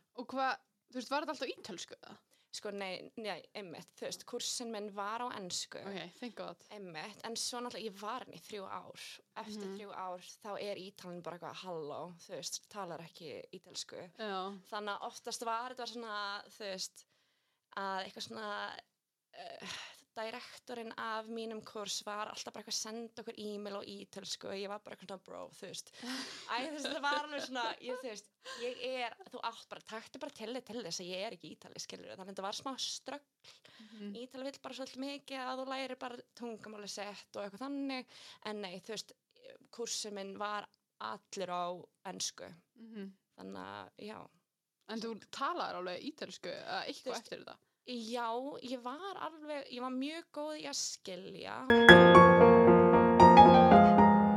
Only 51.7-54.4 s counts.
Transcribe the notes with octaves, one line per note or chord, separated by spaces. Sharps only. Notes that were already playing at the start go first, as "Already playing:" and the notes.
Already playing: A#3 G#6
F3 G#6
F3 C#6
A#3
F3
A#3
F3 A#5
G#5
F3
G5
G#3 F5
G#3 A#5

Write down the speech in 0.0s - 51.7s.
Og hvað, þú veist, var þetta alltaf ítölsku það? sko nei, nei, einmitt, þú veist kursin minn var á ennsku Ok, thank god einmitt, en svo náttúrulega ég var henni þrjú ár. Eftir Mhm. þrjú ár þá er ítalinn bara eitthvað halló, þú veist, talar ekki ítalsku Já, þannig að oftast var þetta svona, þú veist að eitthvað svona uh, direktorinn af mínum kurs var alltaf bara eitthvað að senda okkur e-mail og ítölsku og ég var bara eitthvað bro, þú veist Æ, þú veist, það var alveg svona ég, þú veist, ég er, þú átt bara taktu bara til þig til þess að ég er ekki ítali skilur þannig að þetta var smá ströggl Mhm. ítali vill bara svolítið mikið að þú læri bara tungamáli sett og eitthvað þannig en nei, þú veist, kursin minn var allir á ennsku mhm. Þannig að, já. En þú talar alveg Þú eitthvað eftir þetta? Já, ég var alveg, ég var mjög góð í að skilja